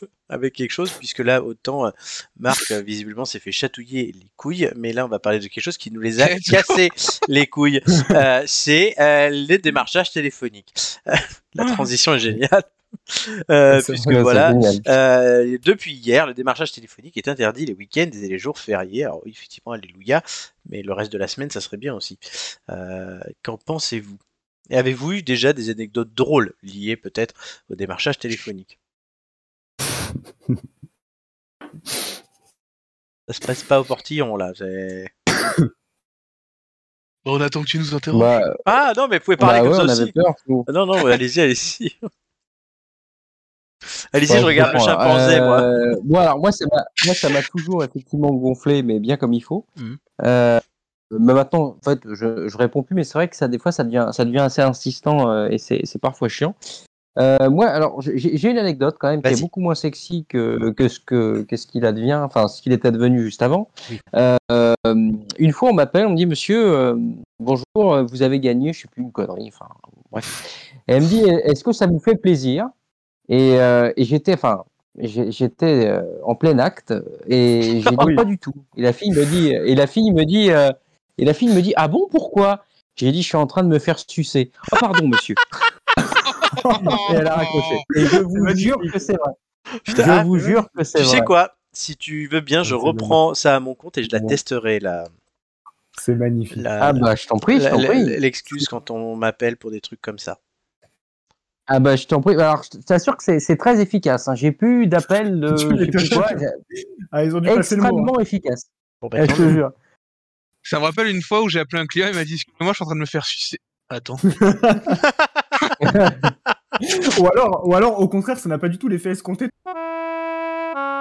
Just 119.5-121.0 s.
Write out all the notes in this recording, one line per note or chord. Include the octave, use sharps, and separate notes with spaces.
F#4
E4
C#4